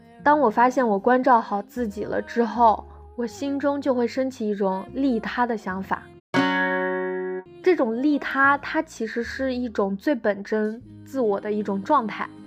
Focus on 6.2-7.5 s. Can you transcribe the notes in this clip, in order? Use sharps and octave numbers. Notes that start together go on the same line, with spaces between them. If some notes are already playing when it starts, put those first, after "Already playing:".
F#3 C#4 F#4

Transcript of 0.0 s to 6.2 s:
当我发现我关照好自己了之后，我心中就会升起一种利他的想法。